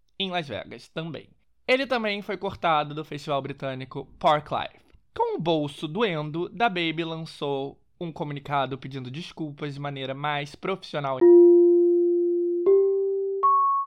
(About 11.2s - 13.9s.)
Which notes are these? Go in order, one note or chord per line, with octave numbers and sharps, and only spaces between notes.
F4
G4
C#6